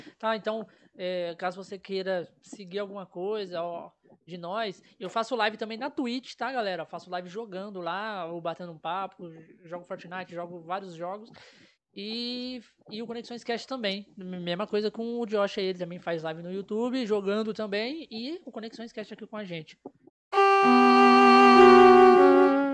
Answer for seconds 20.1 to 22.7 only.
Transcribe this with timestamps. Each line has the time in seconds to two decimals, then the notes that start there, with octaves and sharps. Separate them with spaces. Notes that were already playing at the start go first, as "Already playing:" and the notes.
20.34 G4
20.63 B3
21.56 F#4
22.16 C#4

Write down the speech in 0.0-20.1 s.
tá? Então, é, caso você queira seguir alguma coisa ó, de nós, eu faço live também na Twitch, tá, galera? Eu faço live jogando lá, ou batendo um papo, jogo Fortnite, jogo vários jogos. E, e o Conexões Cast também. Mesma coisa com o Josh aí, ele também faz live no YouTube, jogando também. E o Conexões Cast aqui com a gente.